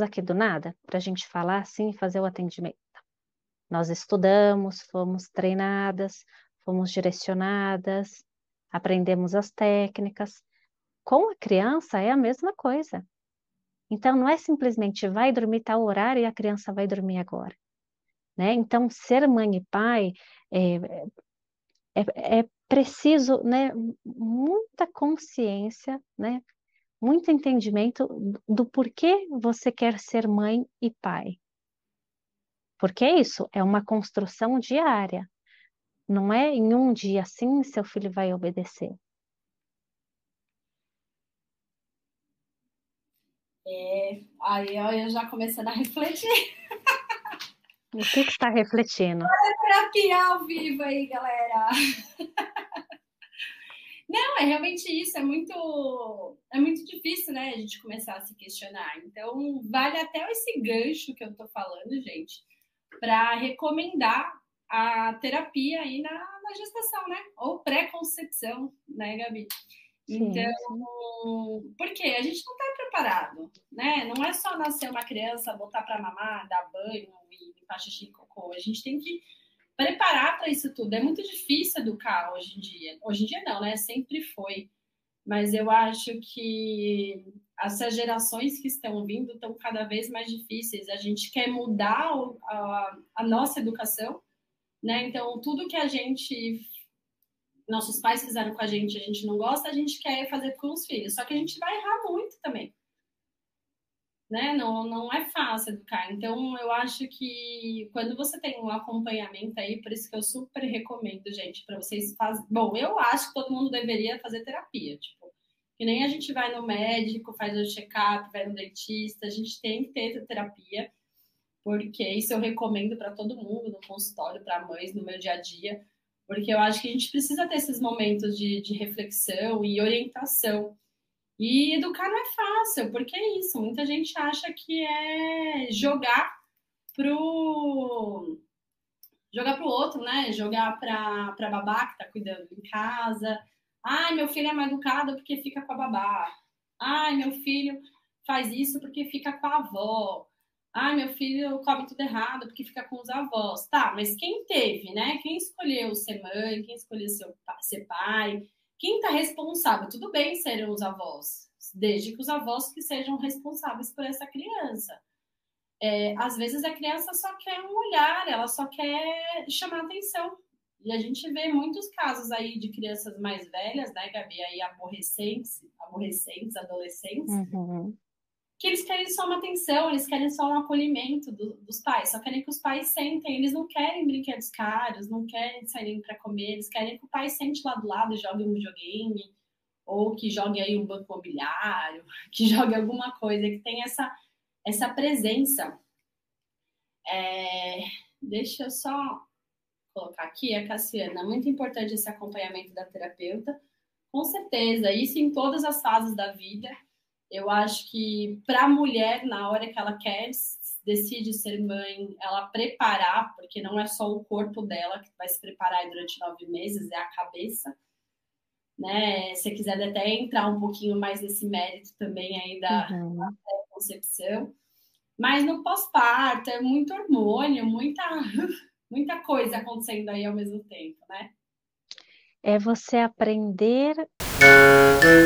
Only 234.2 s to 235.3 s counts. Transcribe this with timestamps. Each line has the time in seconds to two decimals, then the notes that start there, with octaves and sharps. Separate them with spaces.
234.41 C#3 F#6 A6 C#7
235.02 E3 A6